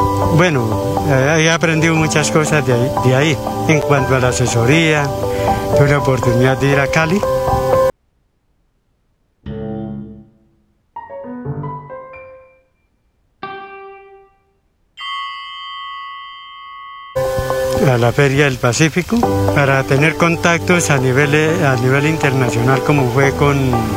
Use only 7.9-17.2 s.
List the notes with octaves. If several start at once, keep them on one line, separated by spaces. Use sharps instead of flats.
C#2 A2
A#5
C#5
B3
G1
B5
C5
D7
G4
C#6 D#6 B6 C7 F7 G7